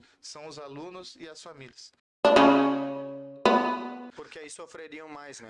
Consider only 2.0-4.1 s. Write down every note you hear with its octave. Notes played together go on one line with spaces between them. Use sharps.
D4
C#3 C#4
B3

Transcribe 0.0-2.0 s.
são os alunos e as famílias.